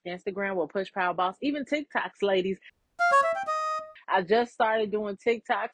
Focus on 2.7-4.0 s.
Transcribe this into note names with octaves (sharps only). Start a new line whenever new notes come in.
F5
C#5
E5
G5
D#5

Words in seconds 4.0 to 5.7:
I just started doing TikTok.